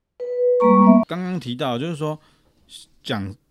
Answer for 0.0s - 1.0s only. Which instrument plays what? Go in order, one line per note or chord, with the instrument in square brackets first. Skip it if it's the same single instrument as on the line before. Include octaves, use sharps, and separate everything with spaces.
[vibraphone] B4
G3 G#3 A#3 A#5 C#6
A#3 B3 E5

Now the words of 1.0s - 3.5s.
刚刚提到就是说，讲